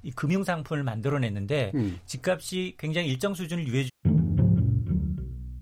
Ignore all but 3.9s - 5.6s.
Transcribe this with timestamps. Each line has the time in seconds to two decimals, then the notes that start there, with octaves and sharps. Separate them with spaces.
4.05 F#2 D3 D#3 A3
4.17 G1 E2 G2 E3
4.37 C#2 G#2 C3 F3
4.56 C#2 F#2 A#2
4.86 F1 D2 F#3
5.18 B1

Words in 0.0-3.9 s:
이 금융 상품을 만들어냈는데 음. 집값이 굉장히 일정 수준을